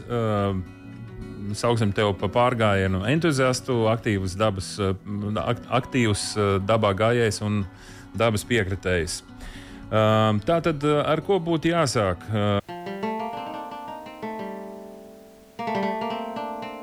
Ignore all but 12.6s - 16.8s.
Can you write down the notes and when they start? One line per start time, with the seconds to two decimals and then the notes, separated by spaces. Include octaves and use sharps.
12.69 F3
12.86 G3
13.03 A3
13.19 A#3
13.33 C4 D4
13.46 D#4
13.54 D4
13.71 D4
13.88 D#4
14.06 C4
14.22 A3
14.39 G3
15.59 A#3
15.67 A3
15.75 G3
15.83 A3
16.01 A#3
16.10 C4
16.36 D4
16.62 C4